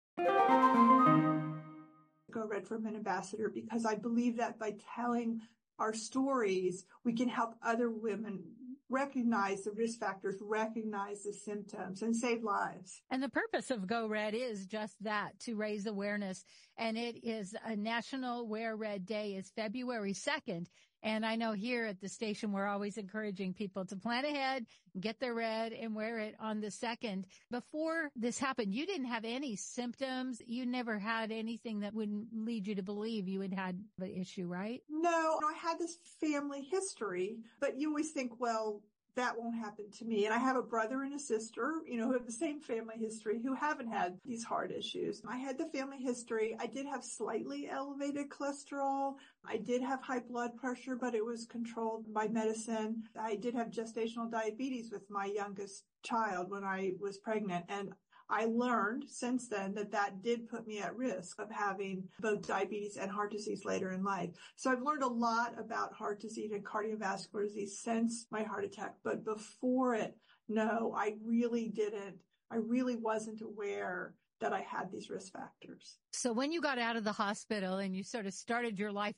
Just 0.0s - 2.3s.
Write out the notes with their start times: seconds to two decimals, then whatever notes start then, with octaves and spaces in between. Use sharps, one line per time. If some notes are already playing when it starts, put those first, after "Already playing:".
0.19 F4
0.24 C5
0.28 G4
0.37 G5
0.39 A#4
0.48 C4 C5 A#5
0.61 C6
0.74 A#3 C6
0.90 C4
0.98 D#6
1.06 D#3 D#4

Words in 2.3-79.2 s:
Go Red for Women ambassador, because I believe that by telling our stories, we can help other women recognize the risk factors, recognize the symptoms and save lives. And the purpose of Go Red is just that, to raise awareness. And it is a National Wear Red Day is February 2nd. And I know here at the station, we're always encouraging people to plan ahead, get their red and wear it on the second. Before this happened, you didn't have any symptoms. You never had anything that would lead you to believe you had had the issue, right? No, I had this family history, but you always think, well, that won't happen to me. And I have a brother and a sister, you know, who have the same family history who haven't had these heart issues. I had the family history. I did have slightly elevated cholesterol. I did have high blood pressure, but it was controlled by medicine. I did have gestational diabetes with my youngest child when I was pregnant and I learned since then that that did put me at risk of having both diabetes and heart disease later in life. So I've learned a lot about heart disease and cardiovascular disease since my heart attack. But before it, no, I really didn't. I really wasn't aware that I had these risk factors. So when you got out of the hospital and you sort of started your life